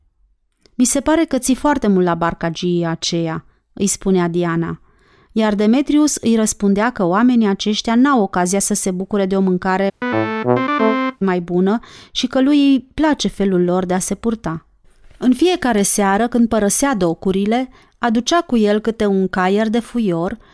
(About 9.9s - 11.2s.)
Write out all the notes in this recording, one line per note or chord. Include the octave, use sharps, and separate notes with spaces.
B3
A2 A3
B2
C4
D4
A3 C4